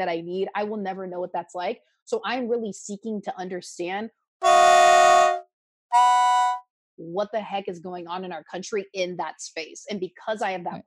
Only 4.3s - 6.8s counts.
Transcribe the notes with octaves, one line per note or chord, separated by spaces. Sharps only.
F#4 D#5 F5
F#5 B5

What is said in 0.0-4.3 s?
that I need. I will never know what that's like. So I'm really seeking to understand